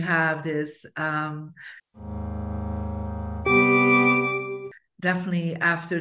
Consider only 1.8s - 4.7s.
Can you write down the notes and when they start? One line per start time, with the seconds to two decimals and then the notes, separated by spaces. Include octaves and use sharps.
1.98 D#2 G#2
3.46 C3 G3 B3 G4 D6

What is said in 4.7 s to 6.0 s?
definitely after